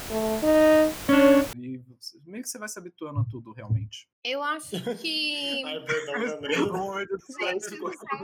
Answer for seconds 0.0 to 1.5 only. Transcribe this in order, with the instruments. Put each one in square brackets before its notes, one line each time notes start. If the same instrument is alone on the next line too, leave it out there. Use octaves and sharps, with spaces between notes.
[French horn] A3
D#4
[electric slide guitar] C#4 D4 [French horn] C#5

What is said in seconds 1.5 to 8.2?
E meio que você vai se habituando a tudo, realmente. Eu acho que. Ai, perdão, André. Gente,